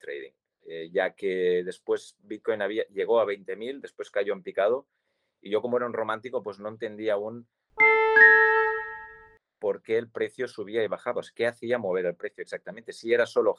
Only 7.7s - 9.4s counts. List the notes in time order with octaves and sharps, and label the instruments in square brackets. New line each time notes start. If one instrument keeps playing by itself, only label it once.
[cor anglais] A4 [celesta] C7
[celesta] G#6 A#6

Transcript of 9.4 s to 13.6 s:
por qué el precio subía y bajaba, qué hacía mover el precio exactamente, si era solo